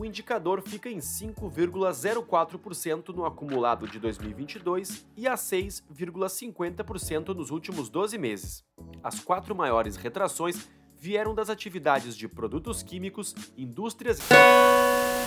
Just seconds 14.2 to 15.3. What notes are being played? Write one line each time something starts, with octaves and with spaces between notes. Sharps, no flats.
B3 C#5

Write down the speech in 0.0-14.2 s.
indicador fica em 5,04% no acumulado de 2022 e a 6,50% nos últimos 12 meses. As quatro maiores retrações vieram das atividades de produtos químicos, indústrias